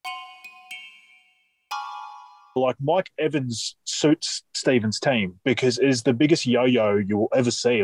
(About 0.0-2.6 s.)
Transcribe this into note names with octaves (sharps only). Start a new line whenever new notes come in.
F#5 C6 C#7 D#7 F7 F#7
D#7
C#7 D7 E7 F7 G7
G#5 A5 B5 C#6 D6 F6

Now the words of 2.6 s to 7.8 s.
Like Mike Evans suits Stephen's team because it is the biggest yo-yo you'll ever see.